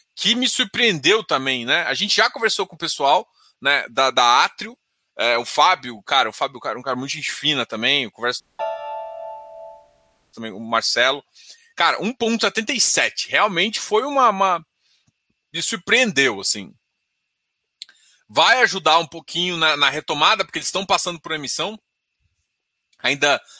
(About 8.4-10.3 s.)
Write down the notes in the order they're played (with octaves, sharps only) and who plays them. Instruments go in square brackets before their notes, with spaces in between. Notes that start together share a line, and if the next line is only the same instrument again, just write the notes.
[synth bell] D5 E5 F5 A5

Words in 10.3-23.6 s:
também com o Marcelo. Cara, 1,77. Realmente foi uma, uma me surpreendeu, assim. Vai ajudar um pouquinho na, na retomada, porque eles estão passando por emissão. Ainda